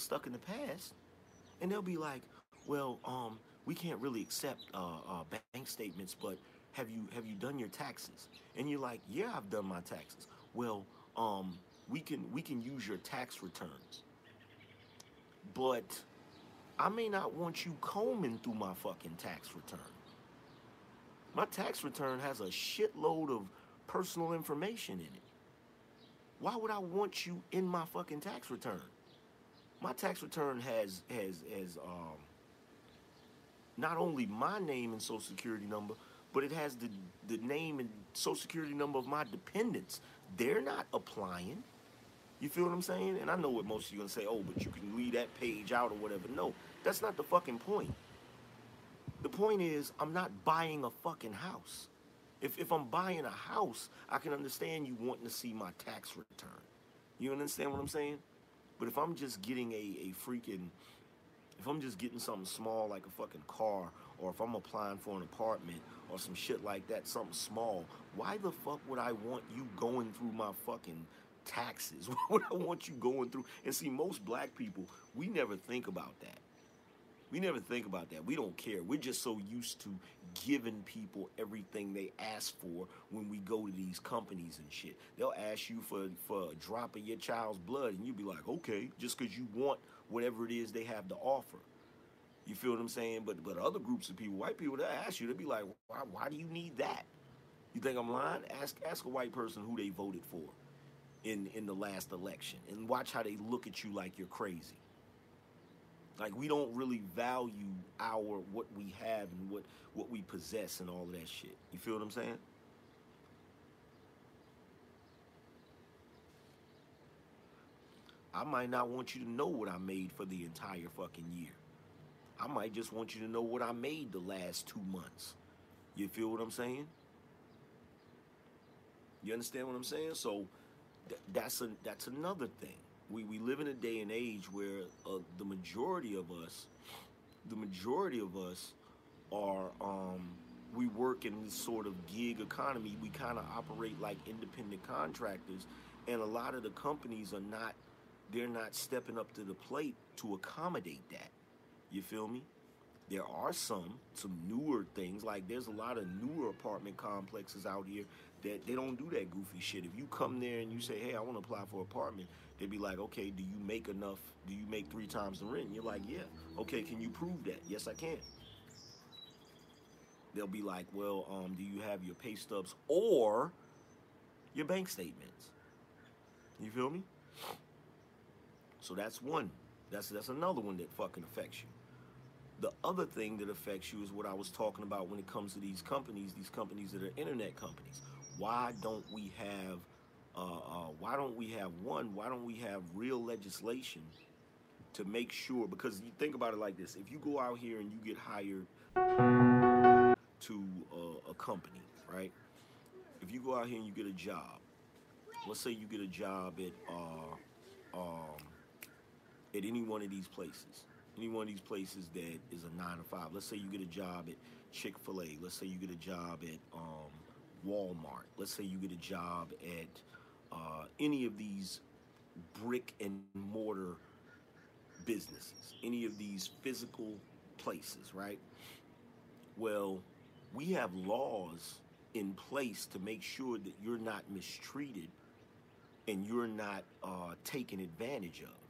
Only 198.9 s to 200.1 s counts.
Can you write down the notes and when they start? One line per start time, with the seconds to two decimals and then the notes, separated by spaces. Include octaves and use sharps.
198.96 F#4
199.18 B2
199.40 B2
199.62 F#4
199.84 F#4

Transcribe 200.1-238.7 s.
to uh, a company, right? If you go out here and you get a job, let's say you get a job at uh, um, at any one of these places any one of these places that is a nine to five. Let's say you get a job at Chick Fil A. Let's say you get a job at um, Walmart. Let's say you get a job at uh, any of these brick and mortar businesses, any of these physical places, right? Well, we have laws in place to make sure that you're not mistreated and you're not uh, taken advantage of,